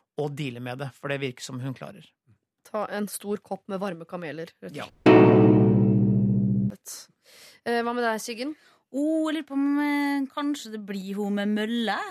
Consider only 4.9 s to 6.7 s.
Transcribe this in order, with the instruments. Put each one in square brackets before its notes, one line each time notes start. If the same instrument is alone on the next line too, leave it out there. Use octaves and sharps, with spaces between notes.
[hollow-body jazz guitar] C2 A#2 D#4 F#4 A4 D#5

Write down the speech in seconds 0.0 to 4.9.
og deale med det, for det virker som hun klarer. Ta en stor kopp med varme kameler, rett og